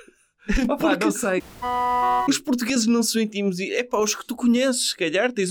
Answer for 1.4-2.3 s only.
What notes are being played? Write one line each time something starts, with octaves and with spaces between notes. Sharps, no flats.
B3 B5
F#4